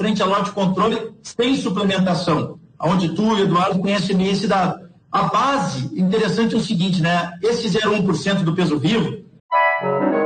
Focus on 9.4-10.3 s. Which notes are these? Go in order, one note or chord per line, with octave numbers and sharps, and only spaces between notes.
D5 E5 F#5 G#5 B5
F#2 C#3 F#3
E3 F#3 G3 C4 D4 D#4
D#3 G#3 C#5